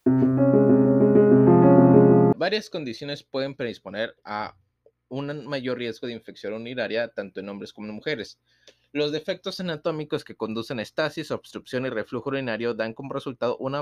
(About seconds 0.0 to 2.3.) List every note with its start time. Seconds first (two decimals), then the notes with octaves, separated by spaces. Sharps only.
0.06 C3
0.22 C3
0.37 C#4
0.53 G#3
0.69 C3
0.85 C#4
1.00 G#3
1.15 G#3
1.31 C3
1.47 F3
1.62 C#4
1.78 C3
1.94 G#3
2.10 F3